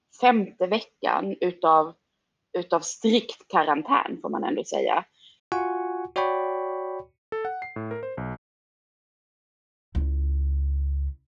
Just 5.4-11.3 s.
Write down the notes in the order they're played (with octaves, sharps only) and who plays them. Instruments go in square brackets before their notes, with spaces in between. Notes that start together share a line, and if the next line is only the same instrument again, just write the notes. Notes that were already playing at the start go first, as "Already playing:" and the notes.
[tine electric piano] F4 F#4 F#5 G#5 C#6
F#4 C#5 D5 G5 B5 C#6
[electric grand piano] A4
F#5
C7
A2
A#4
C5
B1
[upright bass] C#2 E4